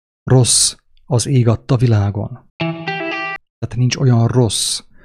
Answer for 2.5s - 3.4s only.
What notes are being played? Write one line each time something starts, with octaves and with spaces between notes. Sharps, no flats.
E3
G4
E4
G4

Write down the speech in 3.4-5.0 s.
Tehát nincs olyan rossz